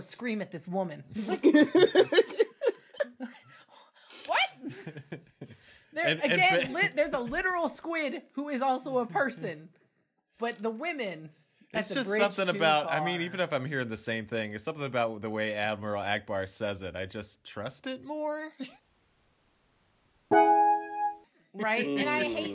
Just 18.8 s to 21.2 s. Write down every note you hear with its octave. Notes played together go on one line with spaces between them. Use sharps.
E4 G#4 F#5 G#5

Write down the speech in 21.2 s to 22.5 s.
right and i hate